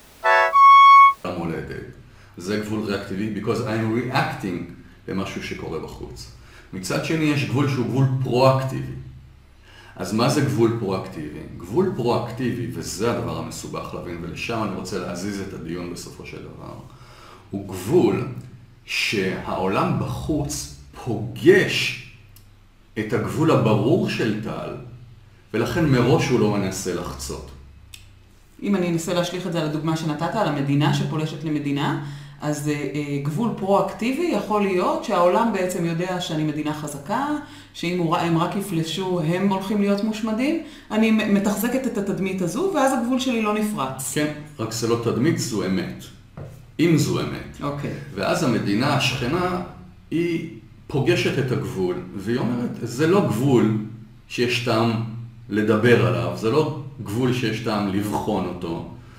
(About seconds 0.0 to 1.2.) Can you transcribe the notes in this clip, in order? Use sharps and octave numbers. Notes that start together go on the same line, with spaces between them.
F#4 B4 C#5 E5 A5
C#6